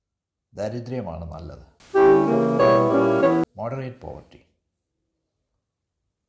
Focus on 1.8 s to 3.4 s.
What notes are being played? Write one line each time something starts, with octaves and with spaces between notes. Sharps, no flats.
D3 G3 C#4 E4 G4
C#3 E3 A#3
B2 G3 B3 E4 C#5
A#2 G3 A#3 C#4 E4
E3 B3 E4 C#5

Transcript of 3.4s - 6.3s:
മോഡറേറ്റ് പോവർട്ടി